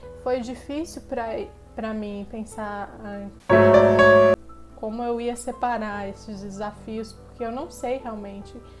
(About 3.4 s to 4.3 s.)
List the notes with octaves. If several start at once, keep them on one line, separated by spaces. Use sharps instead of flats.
G#2 F#3 A3 C#5
D5
C#5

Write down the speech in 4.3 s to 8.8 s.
como eu ia separar esses desafios, porque eu não sei realmente